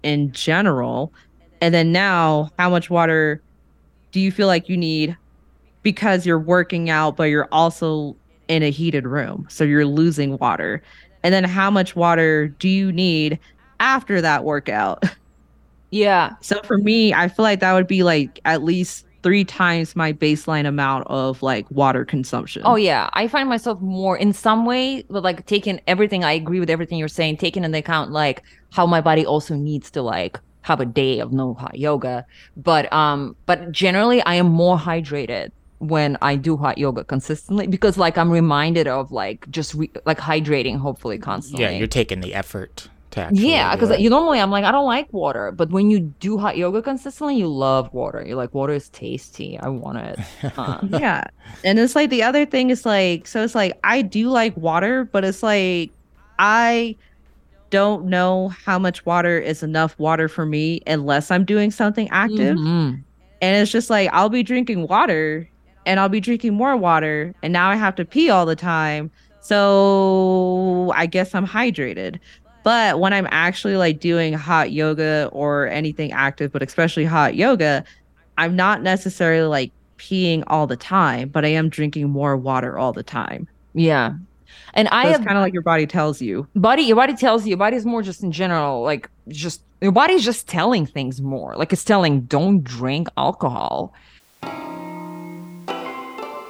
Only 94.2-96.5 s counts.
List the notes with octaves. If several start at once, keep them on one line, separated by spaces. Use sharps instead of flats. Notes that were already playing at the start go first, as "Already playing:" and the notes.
F3 C#4 D#4 E4
C4 E4 B4
C6
A4 D5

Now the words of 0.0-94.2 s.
in general? And then now, how much water do you feel like you need because you're working out, but you're also in a heated room? So you're losing water. And then how much water do you need after that workout? Yeah. So for me, I feel like that would be like at least three times my baseline amount of like water consumption. Oh yeah, I find myself more in some way, but like taking everything. I agree with everything you're saying. Taking into account like how my body also needs to like have a day of no hot yoga, but um, but generally I am more hydrated when I do hot yoga consistently because like I'm reminded of like just re- like hydrating hopefully constantly. Yeah, you're taking the effort to actually. Yeah, because it. you normally I'm like I don't like water, but when you do hot yoga consistently, you love water. You're like water is tasty. I want it. Uh, yeah. And it's like the other thing is like, so it's like I do like water, but it's like I don't know how much water is enough water for me unless I'm doing something active. mhm. And it's just like I'll be drinking water and I'll be drinking more water and now I have to pee all the time. So I guess I'm hydrated. But when I'm actually like doing hot yoga or anything active, but especially hot yoga, I'm not necessarily like peeing all the time, but I am drinking more water all the time. Yeah. And I So it's have kind of like your body tells you. body your body tells you your body's more just in general like just your body's just telling things more like it's telling don't drink alcohol